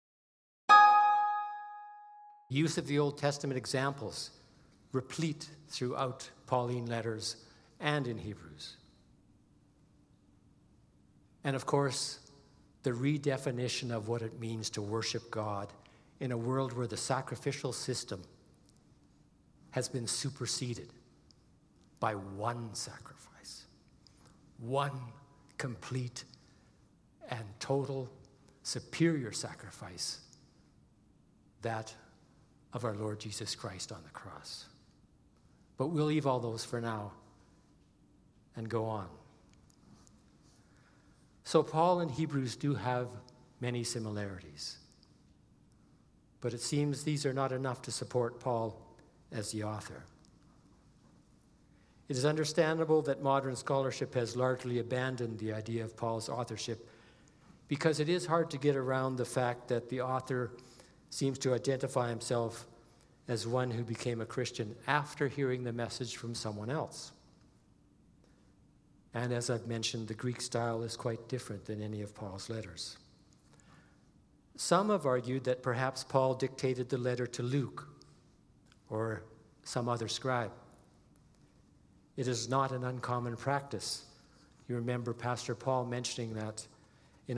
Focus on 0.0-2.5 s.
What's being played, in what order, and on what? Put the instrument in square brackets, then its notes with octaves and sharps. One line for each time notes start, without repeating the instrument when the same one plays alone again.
[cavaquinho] G#5 D#6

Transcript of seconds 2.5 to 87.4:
use of the Old Testament examples replete throughout Pauline letters and in Hebrews. And of course, the redefinition of what it means to worship God in a world where the sacrificial system has been superseded by one sacrifice, one complete and total superior sacrifice that of our Lord Jesus Christ on the cross. But we'll leave all those for now and go on. So, Paul and Hebrews do have many similarities. But it seems these are not enough to support Paul as the author. It is understandable that modern scholarship has largely abandoned the idea of Paul's authorship because it is hard to get around the fact that the author seems to identify himself as one who became a Christian after hearing the message from someone else. And as I've mentioned, the Greek style is quite different than any of Paul's letters. Some have argued that perhaps Paul dictated the letter to Luke or some other scribe. It is not an uncommon practice. You remember Pastor Paul mentioning that in